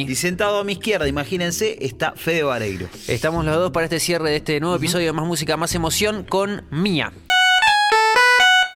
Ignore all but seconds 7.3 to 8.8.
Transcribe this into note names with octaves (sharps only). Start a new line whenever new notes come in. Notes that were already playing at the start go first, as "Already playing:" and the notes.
Already playing: F#5
A5
G#5
A4
B4
F#5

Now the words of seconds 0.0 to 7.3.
Y sentado a mi izquierda, imagínense, está Fede Vareiro. Estamos los dos para este cierre de este nuevo episodio de Más Música, Más Emoción con Mía.